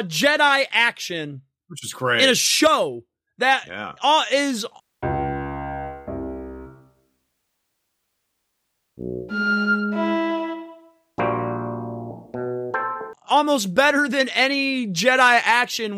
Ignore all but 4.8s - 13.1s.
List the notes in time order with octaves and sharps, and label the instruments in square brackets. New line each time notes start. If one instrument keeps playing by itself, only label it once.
[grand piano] C#2
C2
[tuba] B1
[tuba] G#3 [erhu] F6
[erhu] E4
[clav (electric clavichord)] A#1 A#2 G3 A#3 F#4 C5
B2
A4 C5 G5